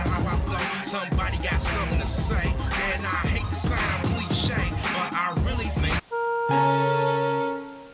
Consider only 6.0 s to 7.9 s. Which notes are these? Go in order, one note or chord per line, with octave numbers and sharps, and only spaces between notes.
A#4
C#3 C#4 A4 G#5 A#5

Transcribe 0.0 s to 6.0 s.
how I flow, somebody got something to say.